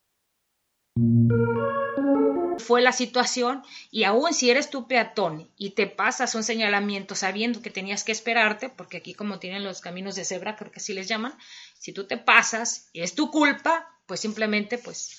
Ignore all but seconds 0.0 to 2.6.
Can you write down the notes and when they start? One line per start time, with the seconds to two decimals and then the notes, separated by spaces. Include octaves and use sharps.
0.96 A#2
1.30 A#4
1.56 C#5
1.97 C#4
2.15 A4
2.36 F4